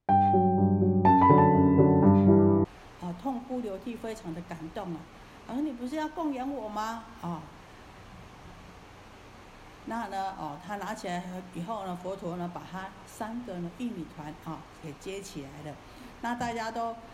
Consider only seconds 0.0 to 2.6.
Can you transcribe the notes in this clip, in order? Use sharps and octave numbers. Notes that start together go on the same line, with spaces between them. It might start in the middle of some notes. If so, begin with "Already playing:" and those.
G2 G5
F#3
G2
F#3
F#2 A5
B5
D3 F#3
A5
F#2
D3 F#3
G2
E3 G3